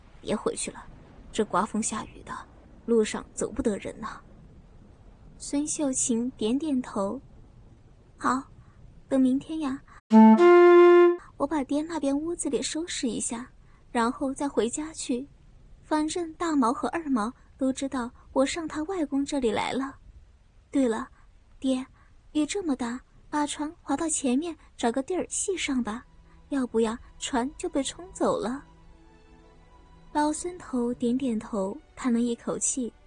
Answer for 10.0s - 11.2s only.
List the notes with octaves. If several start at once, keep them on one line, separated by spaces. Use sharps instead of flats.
A3
F4